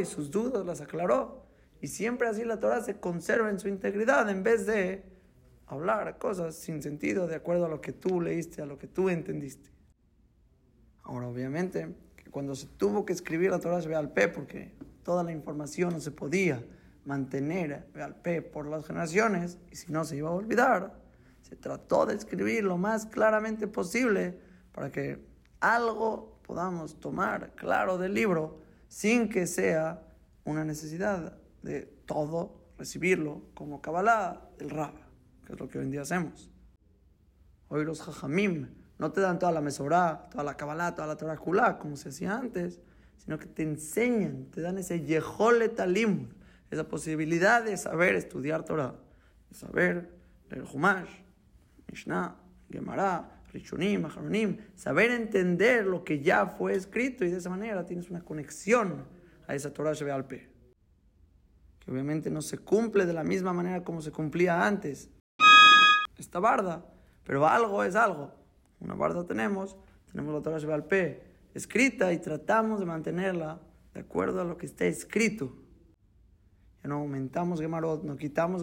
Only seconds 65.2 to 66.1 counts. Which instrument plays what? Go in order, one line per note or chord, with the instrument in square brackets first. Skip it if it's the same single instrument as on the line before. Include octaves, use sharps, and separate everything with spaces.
[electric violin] D#6 G#6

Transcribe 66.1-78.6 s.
esta barda, pero algo es algo. Una barda tenemos, tenemos la Torah Shebal P escrita y tratamos de mantenerla de acuerdo a lo que está escrito. Ya no aumentamos Gemarot, no quitamos